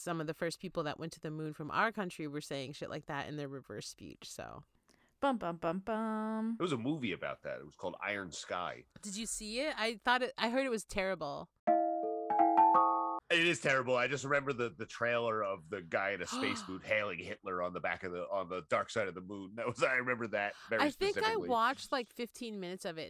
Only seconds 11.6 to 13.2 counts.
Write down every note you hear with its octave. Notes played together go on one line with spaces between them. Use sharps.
E4 D#5 F5
A4
G#5
E4 F5 G5
G5 A5
C5 C#6 D#6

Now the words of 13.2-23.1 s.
It is terrible. I just remember the the trailer of the guy in a spacesuit hailing Hitler on the back of the on the dark side of the moon. That was I remember that very I think I watched like 15 minutes of it.